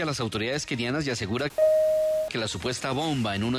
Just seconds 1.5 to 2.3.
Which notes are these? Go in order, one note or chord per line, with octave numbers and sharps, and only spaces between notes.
D#5